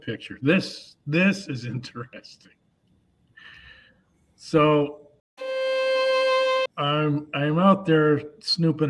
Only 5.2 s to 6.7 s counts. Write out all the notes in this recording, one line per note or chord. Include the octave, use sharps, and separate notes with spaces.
C5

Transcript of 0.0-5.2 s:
picture. This this is interesting. So